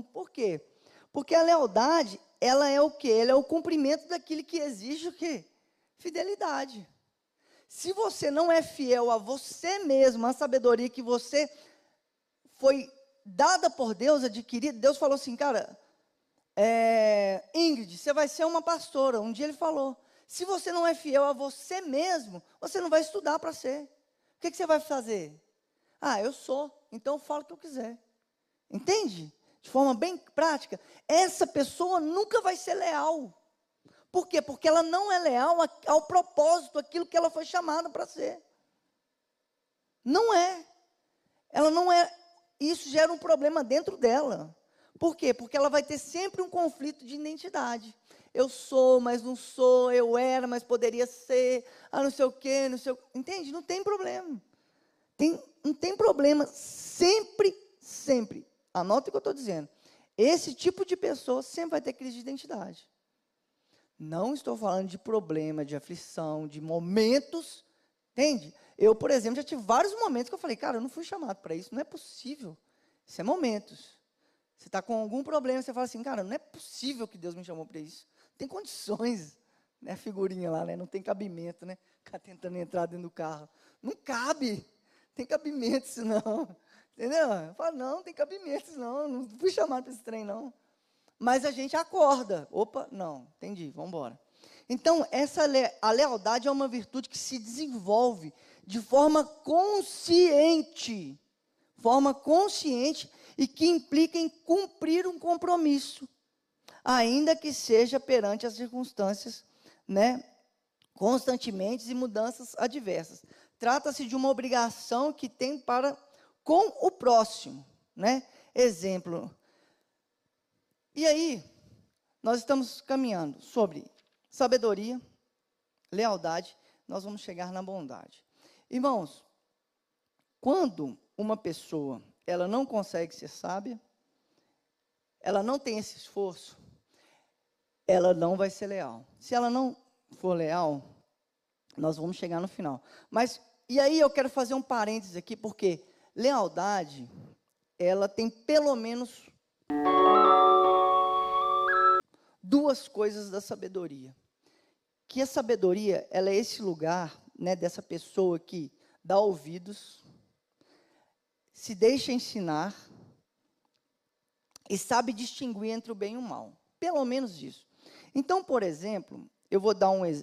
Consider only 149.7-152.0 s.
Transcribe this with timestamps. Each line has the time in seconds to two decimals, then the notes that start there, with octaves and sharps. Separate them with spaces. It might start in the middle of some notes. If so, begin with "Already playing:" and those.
Already playing: D3
149.85 F#3 C#6
149.98 F#3
150.05 G#3
150.15 E6
150.24 F#3 D6
150.64 F#3 C#6
151.42 D6
151.68 G#6
151.73 E6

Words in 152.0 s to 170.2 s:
duas coisas da sabedoria. Que a sabedoria, ela é esse lugar, né, dessa pessoa que dá ouvidos, se deixa ensinar, e sabe distinguir entre o bem e o mal. Pelo menos isso. Então, por exemplo, eu vou dar um,